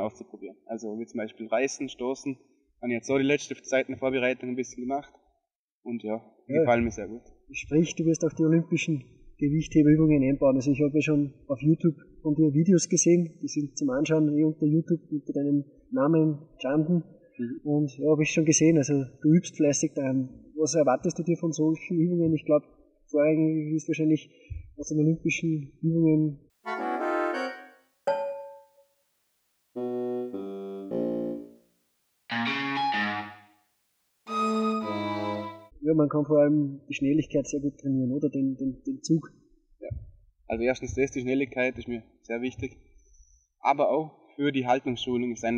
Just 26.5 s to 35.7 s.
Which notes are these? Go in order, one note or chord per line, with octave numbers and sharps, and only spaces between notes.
A3 F#4 F5 A5 B5 C#6
B3 C#4 D4 E4 F#4
D#4 F4 G4 A4
C4 A#4 C#5 F#5 F#6 G6
C#5 A5
B2
G2
A#1
A#2
C#3
G#5
G#2
A3 D#6
G#2 E4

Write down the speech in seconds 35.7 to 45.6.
ja, man kann vor allem die Schnelligkeit sehr gut trainieren, oder? Den, den, den Zug. Ja. Also erstens das, die Schnelligkeit ist mir sehr wichtig. Aber auch für die Haltungsschulung ist eine